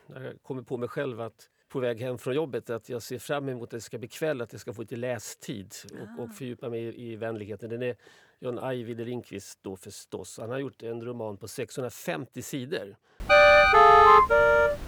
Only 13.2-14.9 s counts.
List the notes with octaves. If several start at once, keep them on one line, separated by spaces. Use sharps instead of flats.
D5 G5 D#6 F#6
G#4 A4 F5
C6
A#4 D5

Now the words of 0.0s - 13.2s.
Jag kommer på mig själv att på väg hem från jobbet att jag ser fram emot att det ska bli kväll, att jag ska få lite lästid och, och fördjupa mig i, i vänligheten. Den är John Ajvide Lindqvist då förstås. Han har gjort en roman på 650 sidor.